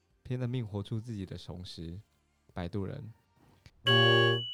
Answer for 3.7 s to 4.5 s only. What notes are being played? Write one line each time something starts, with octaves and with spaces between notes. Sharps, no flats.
A#2 G4 C#5 F#7